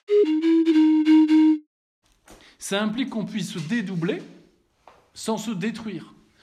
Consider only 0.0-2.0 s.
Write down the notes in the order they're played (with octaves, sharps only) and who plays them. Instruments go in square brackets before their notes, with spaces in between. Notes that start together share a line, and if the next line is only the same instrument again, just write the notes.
[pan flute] G#4
D#4
E4
E4
D#4
D#4
D#4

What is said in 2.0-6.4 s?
ça implique qu'on puisse se dédoubler sans se détruire.